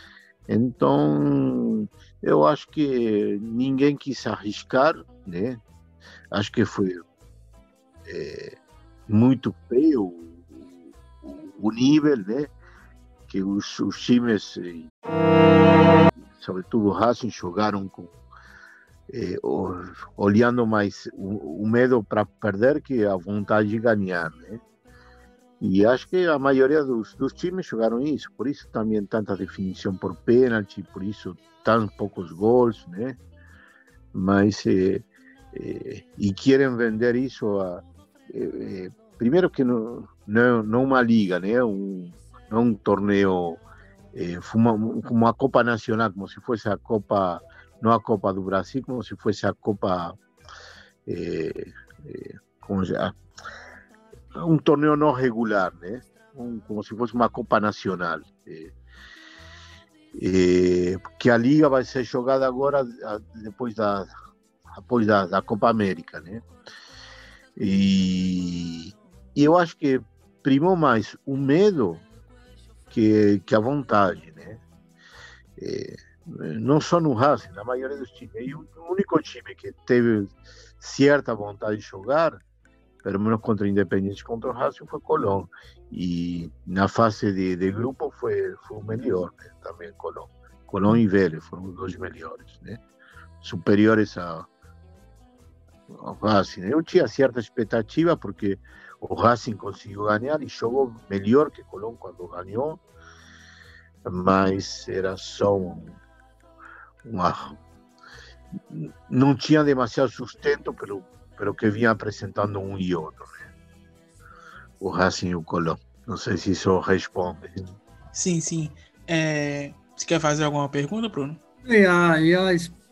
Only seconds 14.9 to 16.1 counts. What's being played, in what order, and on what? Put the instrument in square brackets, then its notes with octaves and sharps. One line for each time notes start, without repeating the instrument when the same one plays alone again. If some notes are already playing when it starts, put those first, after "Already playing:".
[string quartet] G2 E3 A#3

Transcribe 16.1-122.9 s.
sobretudo o Racing, jogaram com eh, olhando mais o, o medo para perder que a vontade de ganhar, né? E acho que a maioria dos, dos, times jogaram isso, por isso também tanta definição por pênalti, por isso tão poucos gols, né? Mas eh, eh, e querem vender isso a eh, primeiro que não, não não uma liga, né? Um não um torneio uma, uma Copa Nacional, como se fosse a Copa no a Copa do Brasil como se fosse a Copa, eh, eh, como já, um torneio não regular, né? Um, como se fosse uma Copa Nacional. Eh, que a liga vai ser jogada agora depois da depois da, da Copa América, né? E, e, eu acho que primou mais o medo que, que a vontade, né? É, não só no Racing, na maioria dos times. E o único time que teve certa vontade de jogar, pelo menos contra o Independente, contra o Racing, foi Colón. E na fase de, de grupo foi, foi o melhor né? também, Colón. Colón e Vélez foram os dois melhores, né? superiores a, ao Racing. Eu tinha certa expectativa, porque o Racing conseguiu ganhar e jogou melhor que Colón quando ganhou, mas era só um uma, não tinha demasiado sustento pelo, pelo que vinha apresentando um e outro. Né? O Racing e o Colón. Não sei se isso responde. Sim, sim. É... Você quer fazer alguma pergunta, Bruno? Eu ia, ia